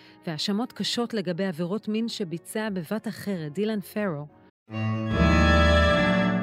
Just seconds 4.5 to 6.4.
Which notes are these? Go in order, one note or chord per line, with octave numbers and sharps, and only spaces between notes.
A2 C#5
D#2 D#3 F3 G#3 E4 D5 E5 G#6
A#1 F#3 D4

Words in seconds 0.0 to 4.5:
והאשמות קשות לגבי עבירות מין שביצע בבת אחרת דילן פרו,